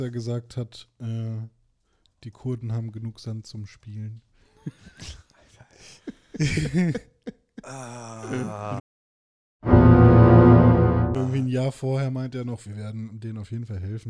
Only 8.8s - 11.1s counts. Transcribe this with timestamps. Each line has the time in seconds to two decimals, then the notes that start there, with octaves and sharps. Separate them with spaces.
9.66 A1 E2 A#2 F3 B3